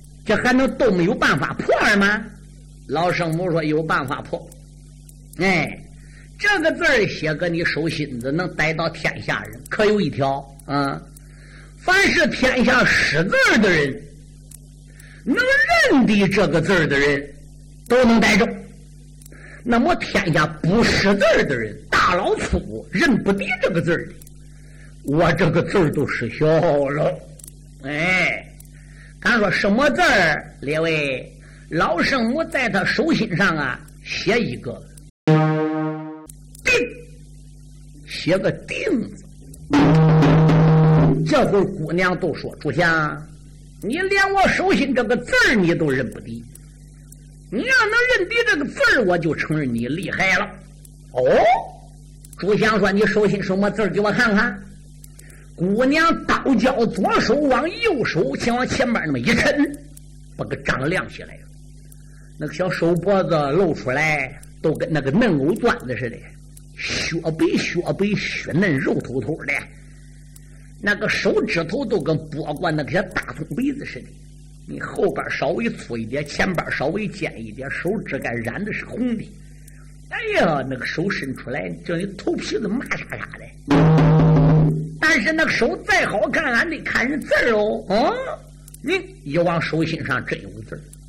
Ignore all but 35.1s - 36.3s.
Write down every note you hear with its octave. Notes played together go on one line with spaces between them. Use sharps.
D#3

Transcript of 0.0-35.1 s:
这还能都没有办法破吗？”老圣母说：“有办法破。哎，这个字儿写个你手心子，能逮到天下人，可有一条啊。”凡是天下识字的人，能认得这个字儿的人，都能带着。那么天下不识字的人，大老粗认不得这个字的，我这个字儿都失效了。哎，咱说什么字儿？列位，老圣母在他手心上啊，写一个